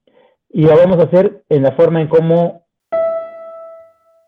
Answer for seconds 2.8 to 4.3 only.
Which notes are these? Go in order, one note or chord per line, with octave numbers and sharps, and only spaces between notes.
E5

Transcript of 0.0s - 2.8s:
Y lo vamos a hacer en la forma en cómo